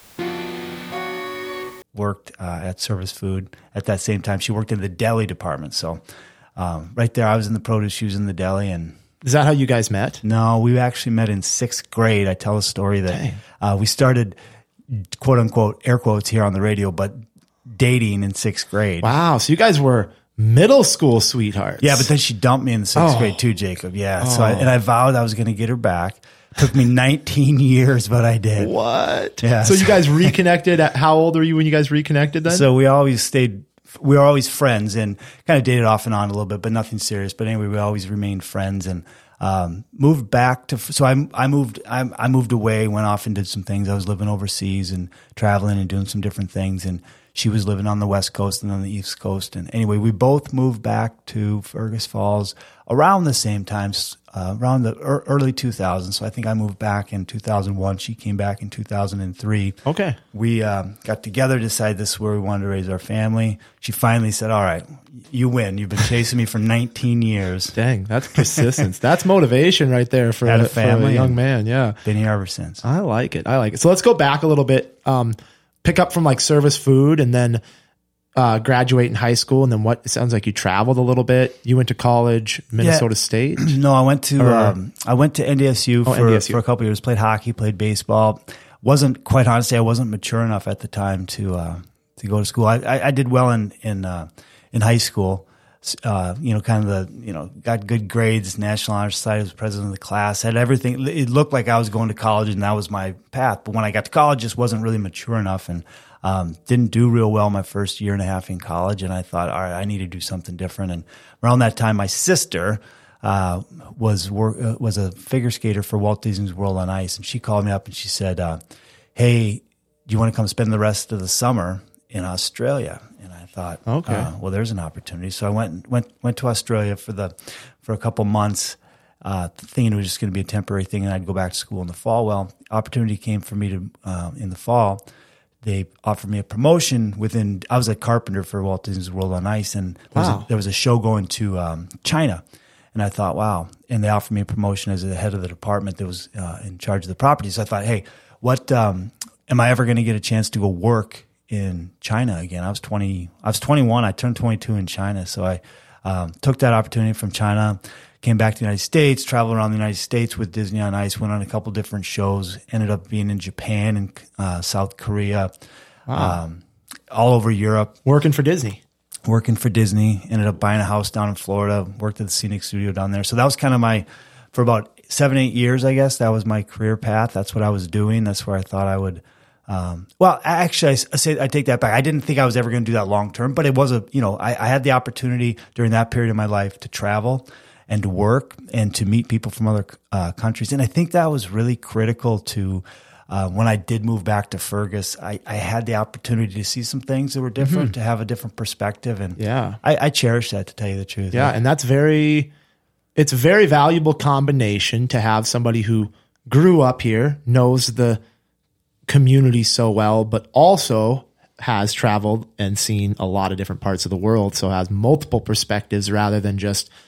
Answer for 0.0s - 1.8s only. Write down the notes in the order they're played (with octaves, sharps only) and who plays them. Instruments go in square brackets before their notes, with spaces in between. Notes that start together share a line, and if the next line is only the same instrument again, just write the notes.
[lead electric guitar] F2 [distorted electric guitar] B3 D4 [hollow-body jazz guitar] F4 F#4
[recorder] F#4 [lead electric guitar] C#5 [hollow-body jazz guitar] F5 F#5